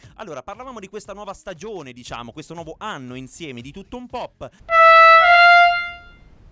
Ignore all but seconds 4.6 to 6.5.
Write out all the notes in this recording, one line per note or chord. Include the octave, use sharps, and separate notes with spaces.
E5
F5